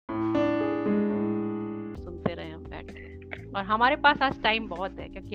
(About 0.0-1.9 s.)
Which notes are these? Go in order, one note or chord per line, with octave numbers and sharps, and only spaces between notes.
A2
D4
G#4
G#3
A2